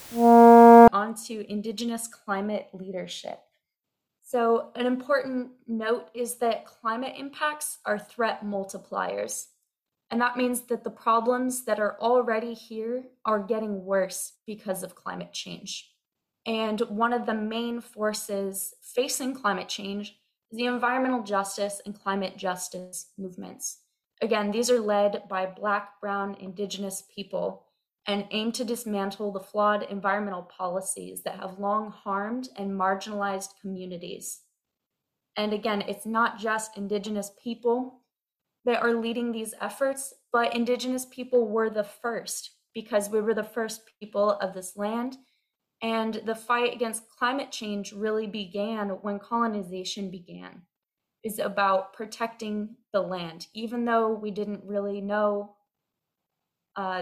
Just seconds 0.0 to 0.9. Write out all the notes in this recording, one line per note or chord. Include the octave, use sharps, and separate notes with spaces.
A#3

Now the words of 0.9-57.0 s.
on to Indigenous climate leadership. So, an important note is that climate impacts are threat multipliers. And that means that the problems that are already here are getting worse because of climate change. And one of the main forces facing climate change the environmental justice and climate justice movements. Again, these are led by Black, Brown, Indigenous people and aim to dismantle the flawed environmental policies that have long harmed and marginalized communities. And again, it's not just Indigenous people that are leading these efforts, but Indigenous people were the first because we were the first people of this land. And the fight against climate change really began when colonization began. Is about protecting the land, even though we didn't really know uh,